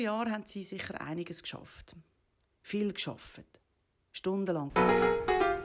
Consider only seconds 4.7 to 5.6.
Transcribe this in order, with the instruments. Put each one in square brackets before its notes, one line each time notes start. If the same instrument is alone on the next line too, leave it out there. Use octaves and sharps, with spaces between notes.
[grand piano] B1 B2 F#3 A4 B4
G#4 A#4
G#4 A#4
F#4 G#4
F4 G4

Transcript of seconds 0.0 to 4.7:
Jahre haben sie sicher einiges geschafft. Viel geschafft. Stundenlang